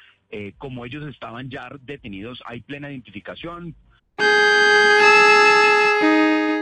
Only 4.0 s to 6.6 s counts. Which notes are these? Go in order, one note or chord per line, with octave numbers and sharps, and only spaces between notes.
G#4 G6
A5 E6
D#4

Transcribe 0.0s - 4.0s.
Eh, como ellos estaban ya detenidos, hay plena identificación,